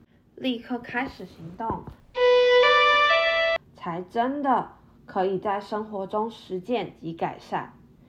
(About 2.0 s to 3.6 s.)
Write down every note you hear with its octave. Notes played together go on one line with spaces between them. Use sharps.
B4
D5
E5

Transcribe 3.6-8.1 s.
才真的可以在生活中实践及改善。